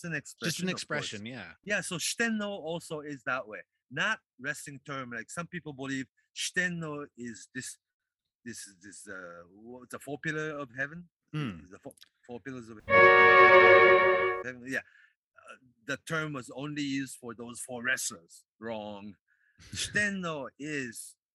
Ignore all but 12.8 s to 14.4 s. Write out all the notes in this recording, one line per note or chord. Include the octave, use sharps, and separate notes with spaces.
F#4 A#4 C#5 D5